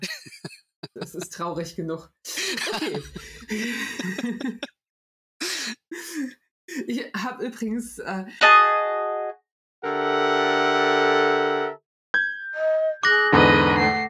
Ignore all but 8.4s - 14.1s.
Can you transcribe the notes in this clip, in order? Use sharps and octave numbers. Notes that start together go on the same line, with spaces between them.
F#4 G#4 D#5 A5
D3 G4 A4 A#4 E5 F#5
G6 G#6
D#5
G#4 D6 F#6 A#6
E2 G#2 D3 B4 D#5
A3 F#5 C7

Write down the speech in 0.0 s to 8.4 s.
Ja. Das ist traurig genug. Okay. Ich habe übrigens äh,